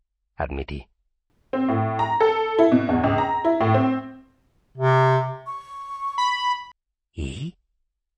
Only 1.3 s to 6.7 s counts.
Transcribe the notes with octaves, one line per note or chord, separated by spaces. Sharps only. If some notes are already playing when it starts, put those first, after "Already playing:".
C4
A2
A#5
A4
E4
B2
E2
C#2
A#5
E4
A2
C4
C3
C#6
B5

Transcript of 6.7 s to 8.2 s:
¿Y?